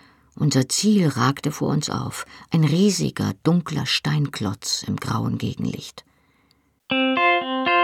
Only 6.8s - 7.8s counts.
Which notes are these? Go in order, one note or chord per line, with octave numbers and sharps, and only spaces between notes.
C4
F4 C5
C4
F4 C5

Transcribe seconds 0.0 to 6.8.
Unser Ziel ragte vor uns auf, ein riesiger, dunkler Steinklotz im grauen Gegenlicht.